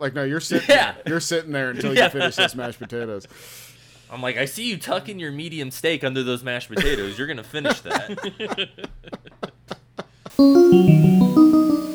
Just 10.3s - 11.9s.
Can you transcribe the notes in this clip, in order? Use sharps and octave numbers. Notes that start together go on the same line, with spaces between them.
C#4
F4
F#3
D#3
F#3
B3
D#4
D#4
D4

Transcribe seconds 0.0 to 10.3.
Like, no, you're sitting. Yeah. you're sitting there until Yeah. you finish this mashed potatoes. I'm like, I see you tucking your medium steak under those mashed potatoes. You're gonna finish that.